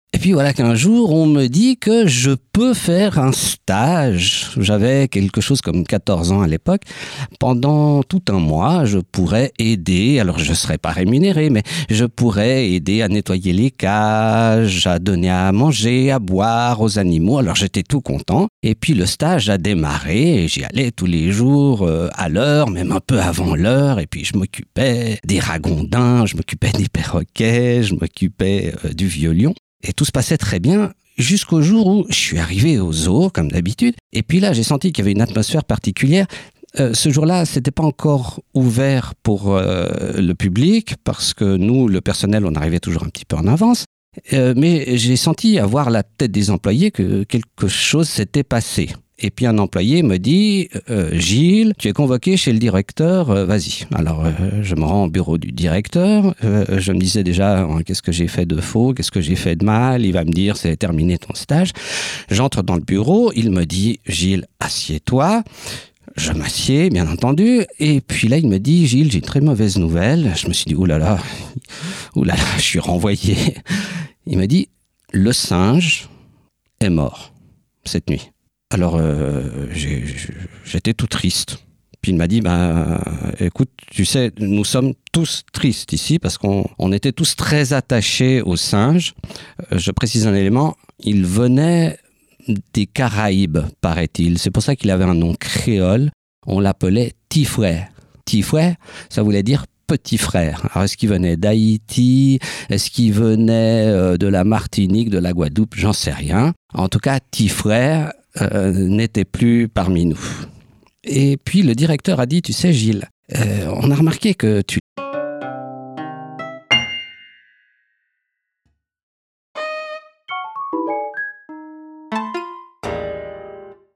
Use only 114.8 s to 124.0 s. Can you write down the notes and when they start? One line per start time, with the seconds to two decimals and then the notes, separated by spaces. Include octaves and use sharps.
114.97 C#4
115.13 D3
115.41 C3
115.97 D#3
116.39 E5
116.71 C7 F7
119.55 D#5
120.28 F#5 C#6 F6 C#7 G7
120.44 A5
120.56 C#6 D6
120.73 D#4 E4 G4 B4 B5
120.86 A4 D5 G#5 C#7
121.14 G6 G#6
121.49 D#4
122.12 A3 A5 B5 C6
122.34 F4 D#7
122.83 A1 D#2 A#2 G3 G#3 G#4 D#5